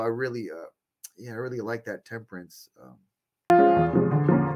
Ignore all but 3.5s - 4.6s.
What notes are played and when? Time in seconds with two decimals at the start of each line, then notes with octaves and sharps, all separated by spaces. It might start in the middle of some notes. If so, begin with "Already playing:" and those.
Already playing: F3 F4
3.58 G#3 C#4
3.76 E2
3.93 C3 F3 G#3
4.11 D3
4.28 F3 A#3 C#4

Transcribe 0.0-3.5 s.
So I really, uh, yeah, I really like that temperance, um,